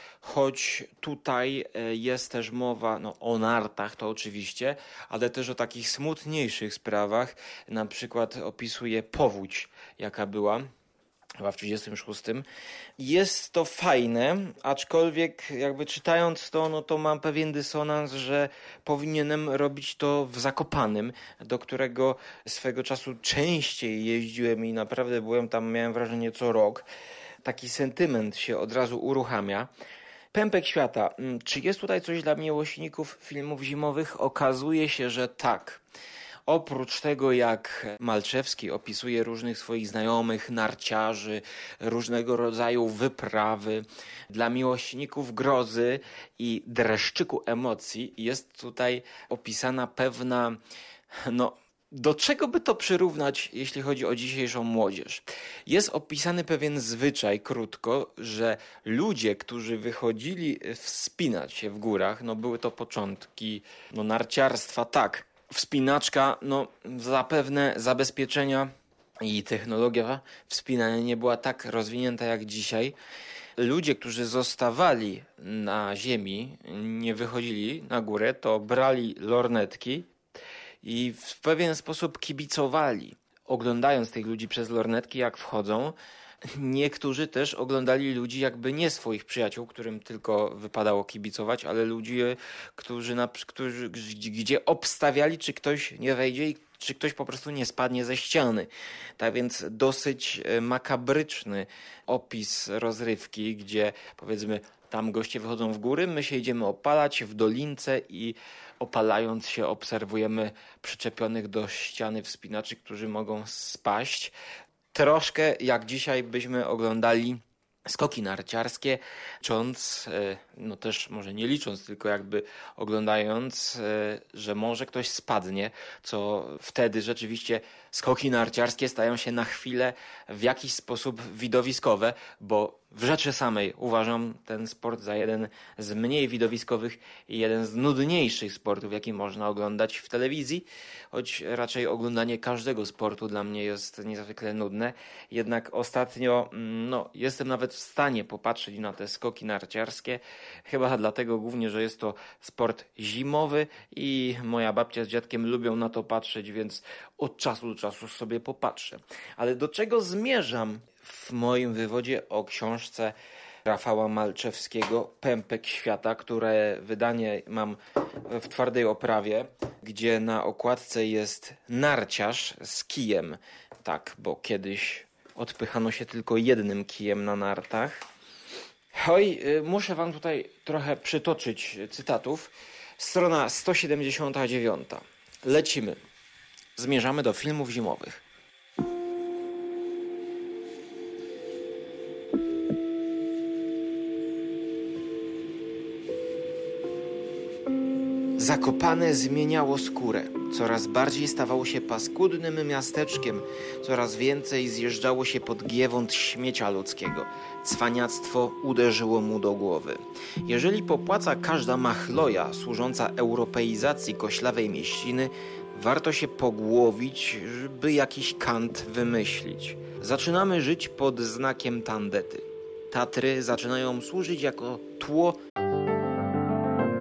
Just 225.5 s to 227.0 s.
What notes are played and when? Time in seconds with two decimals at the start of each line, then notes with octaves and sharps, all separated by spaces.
225.56 G2 G4
225.72 D3
225.87 A3 A4
226.03 C4
226.18 G2
226.34 D3
226.49 A3
226.64 C4
226.79 A#2 C5